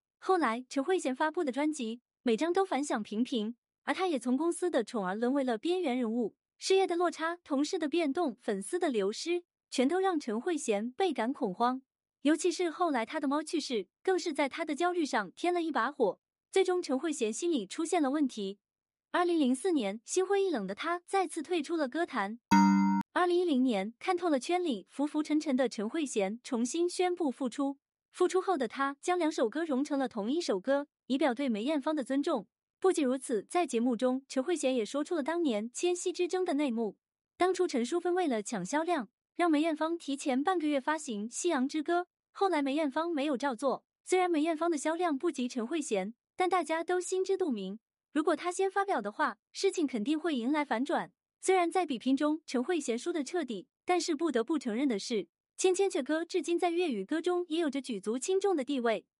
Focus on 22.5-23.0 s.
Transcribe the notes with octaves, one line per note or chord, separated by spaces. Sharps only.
G3 D4 A#5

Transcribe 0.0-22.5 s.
后来，陈慧娴发布的专辑每张都反响平平，而她也从公司的宠儿沦为了边缘人物。事业的落差、同事的变动、粉丝的流失，全都让陈慧娴倍感恐慌。尤其是后来她的猫去世，更是在她的焦虑上添了一把火。最终，陈慧娴心理出现了问题。二零零四年，心灰意冷的他再次退出了歌坛。